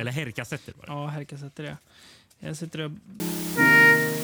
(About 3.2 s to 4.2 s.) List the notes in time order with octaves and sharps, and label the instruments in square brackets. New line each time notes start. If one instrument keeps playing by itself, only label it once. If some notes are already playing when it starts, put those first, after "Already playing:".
Already playing: [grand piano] F3 G#3 D#4
[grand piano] C3 D#3 A#3 [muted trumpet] A#4